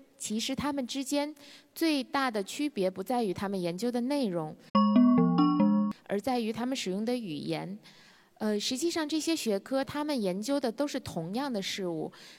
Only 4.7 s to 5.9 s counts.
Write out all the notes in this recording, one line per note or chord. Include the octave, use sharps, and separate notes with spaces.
G#3 C#6
B3
F3
D4 C#6
G#3